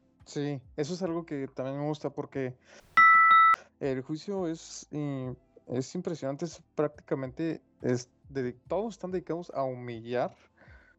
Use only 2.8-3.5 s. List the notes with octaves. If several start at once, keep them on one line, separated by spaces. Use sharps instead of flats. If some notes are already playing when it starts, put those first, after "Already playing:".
E6 B6
E6
E6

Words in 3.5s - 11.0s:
el juicio es, es impresionante, es prácticamente, es todos están dedicados a humillar